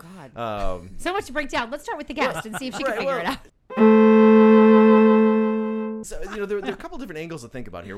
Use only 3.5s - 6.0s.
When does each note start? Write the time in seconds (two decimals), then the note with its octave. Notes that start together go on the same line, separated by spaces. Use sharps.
3.74 A3 C5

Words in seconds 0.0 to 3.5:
Oh, God. Um, So much to break down. Let's start with the guest and see if she can Right, figure well, it out.